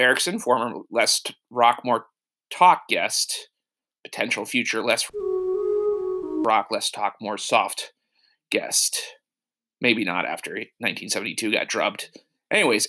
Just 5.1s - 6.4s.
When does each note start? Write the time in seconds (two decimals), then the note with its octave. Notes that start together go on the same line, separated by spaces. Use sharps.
5.14 G#4
5.21 F#4
5.55 G#4
5.90 F#4
6.23 D#4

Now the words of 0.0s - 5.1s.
Erikson, former Less Rock More Talk guest, potential future less